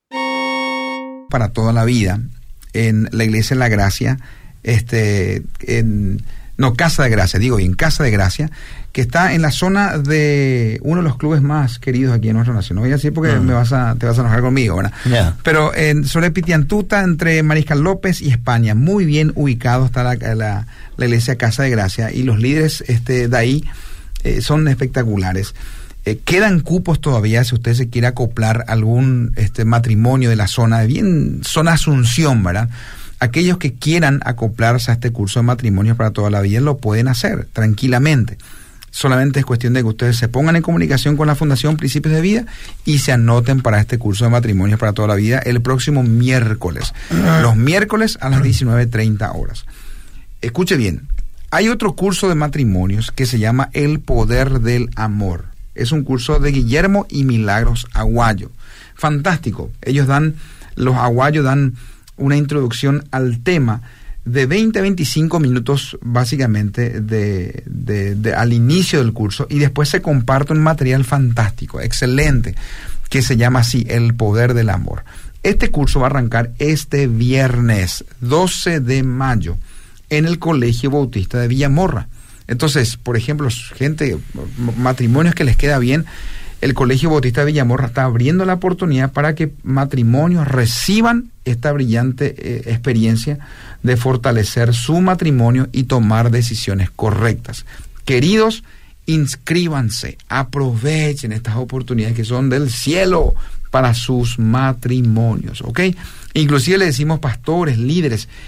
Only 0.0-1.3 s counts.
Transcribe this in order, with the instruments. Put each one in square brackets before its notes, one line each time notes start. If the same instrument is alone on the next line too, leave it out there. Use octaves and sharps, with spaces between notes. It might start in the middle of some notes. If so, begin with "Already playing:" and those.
[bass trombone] C4 [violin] A#5 C#6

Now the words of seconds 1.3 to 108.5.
para toda la vida en la Iglesia de la Gracia, este, en, no, Casa de Gracia, digo bien, Casa de Gracia, que está en la zona de uno de los clubes más queridos aquí en nuestra nación. No voy a decir porque Mm. me vas a, te vas a enojar conmigo, ¿verdad? Pero en sobre Pitiantuta, entre Mariscal López y España, muy bien ubicado está la, la- la iglesia Casa de Gracia y los líderes este, de ahí eh, son espectaculares. Eh, quedan cupos todavía si usted se quiere acoplar a algún este, matrimonio de la zona, de bien zona Asunción, ¿verdad? aquellos que quieran acoplarse a este curso de matrimonios para toda la vida lo pueden hacer tranquilamente. Solamente es cuestión de que ustedes se pongan en comunicación con la Fundación Principios de Vida y se anoten para este curso de matrimonios para toda la vida el próximo miércoles. Los miércoles a las 19.30 horas. Escuche bien, hay otro curso de matrimonios que se llama El Poder del Amor. Es un curso de Guillermo y Milagros Aguayo. Fantástico. Ellos dan, los aguayos dan una introducción al tema de 20 a 25 minutos básicamente de, de, al inicio del curso y después se comparte un material fantástico, excelente, que se llama así, El Poder del Amor. Este curso va a arrancar este viernes 12 de mayo en el Colegio Bautista de Villamorra. Entonces, por ejemplo, gente, matrimonios que les queda bien, el Colegio Bautista de Villamorra está abriendo la oportunidad para que matrimonios reciban esta brillante eh, experiencia de fortalecer su matrimonio y tomar decisiones correctas. Queridos, inscríbanse, aprovechen estas oportunidades que son del cielo para sus matrimonios, ¿ok? Inclusive le decimos pastores, líderes,